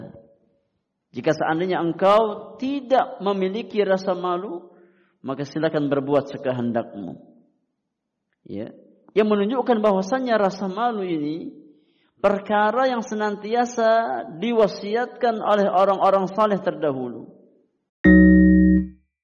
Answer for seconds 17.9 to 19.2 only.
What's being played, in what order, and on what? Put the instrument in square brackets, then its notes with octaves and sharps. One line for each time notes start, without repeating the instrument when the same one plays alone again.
[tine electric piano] C#2 F#3 D#4 A#6